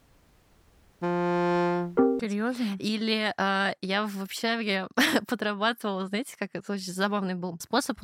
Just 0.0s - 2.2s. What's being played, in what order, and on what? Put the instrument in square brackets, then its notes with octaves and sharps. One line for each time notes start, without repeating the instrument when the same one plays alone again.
[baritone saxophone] F3
[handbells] C4 G4 A#4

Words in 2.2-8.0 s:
Серьезно? Или э, я в общаге подрабатывала, знаете, как это очень забавный был способ, способ.